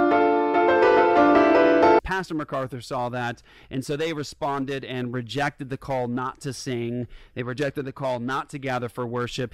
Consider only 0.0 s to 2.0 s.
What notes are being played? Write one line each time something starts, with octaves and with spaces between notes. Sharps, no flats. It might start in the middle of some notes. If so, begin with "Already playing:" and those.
Already playing: D4 F4
F4 A4
F4 A4
A4 C5
G4 B4
F4 A4
D4 F4
E4 G4
G4 B4
F4 A4